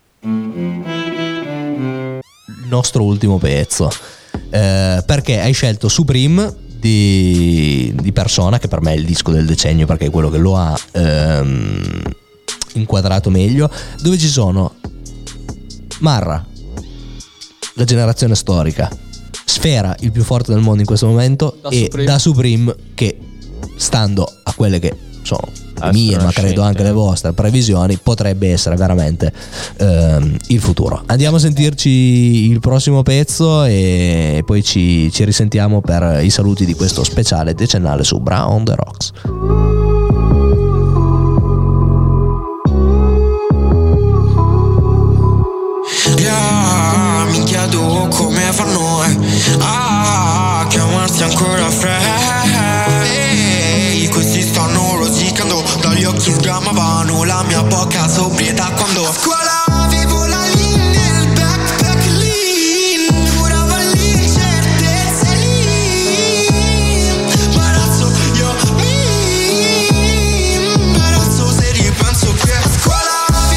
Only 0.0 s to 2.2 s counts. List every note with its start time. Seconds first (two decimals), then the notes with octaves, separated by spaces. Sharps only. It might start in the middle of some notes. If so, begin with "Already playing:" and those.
0.23 A2 A3
0.53 F2 F3
0.85 E3 E4
1.15 E3 E4
1.46 D3 D4
1.77 C3 C4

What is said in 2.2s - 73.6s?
il nostro ultimo pezzo. Eh, perché hai scelto Supreme di, di Persona, che per me è il disco del decennio perché è quello che lo ha ehm, inquadrato meglio, dove ci sono Marra, la generazione storica, Sfera, il più forte del mondo in questo momento, Da e Supreme. Da Supreme che stando a quelle che sono le Ah, mie, ma credo anche le vostre previsioni, potrebbe essere veramente ehm, il futuro. Andiamo a sentirci il prossimo pezzo e poi ci, ci risentiamo per i saluti di questo speciale decennale su Brown the Rocks. Yeah, mi chiedo come fanno eh. a chiamarsi ancora fratelli la mia poca sobrietà